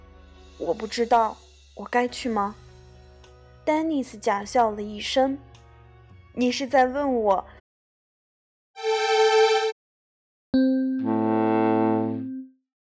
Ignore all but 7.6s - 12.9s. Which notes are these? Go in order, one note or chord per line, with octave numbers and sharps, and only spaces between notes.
A4 G5
C4
A2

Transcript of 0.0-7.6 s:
我不知道，我该去吗？丹尼斯假笑了一声：“你是在问我